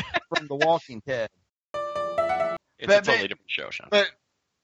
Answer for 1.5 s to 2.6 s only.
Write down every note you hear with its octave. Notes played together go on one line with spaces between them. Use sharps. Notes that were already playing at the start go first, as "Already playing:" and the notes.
D5
D5
E5
F#5
E5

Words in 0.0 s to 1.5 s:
from The Walking Dead.